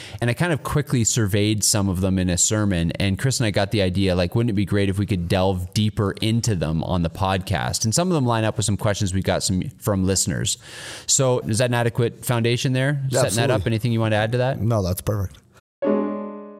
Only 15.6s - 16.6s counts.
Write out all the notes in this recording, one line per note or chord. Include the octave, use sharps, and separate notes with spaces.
G#3 D4 C#5